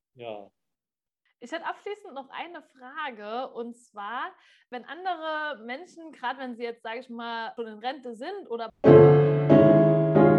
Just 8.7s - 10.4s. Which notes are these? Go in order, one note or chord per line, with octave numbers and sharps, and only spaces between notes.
D3 F3 A3 C#4
D#3 G#3 C#4 E4
D#3 G#3 C#4 F4 G#4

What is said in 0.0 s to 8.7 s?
Ja. Ich hätte abschließend noch eine Frage und zwar, wenn andere Menschen, gerade wenn sie jetzt, sage ich mal, schon in Rente sind oder